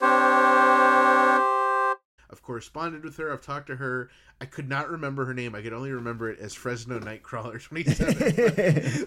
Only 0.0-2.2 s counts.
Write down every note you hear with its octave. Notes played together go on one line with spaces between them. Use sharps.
C4 D4 G4 C5 C#5